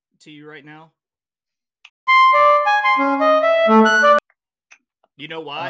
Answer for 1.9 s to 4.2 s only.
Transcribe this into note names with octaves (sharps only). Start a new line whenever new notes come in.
C6
D5
G#5
C6
C#4
D#5
E5
A3
F#6
D5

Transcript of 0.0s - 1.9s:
to you right now?